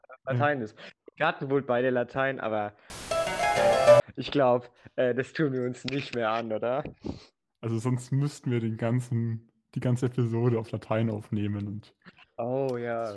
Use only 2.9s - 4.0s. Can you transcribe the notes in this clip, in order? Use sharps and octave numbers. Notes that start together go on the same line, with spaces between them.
E4
F#3
F5 F#5 G#5
A#2 F3 G3 G4
E5
B2 D5 E5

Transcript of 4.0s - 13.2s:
ich glaube, äh, das tun wir uns nicht mehr an, oder? Also sonst müssten wir den ganzen, die ganze Episode auf Latein aufnehmen und Oh das ja.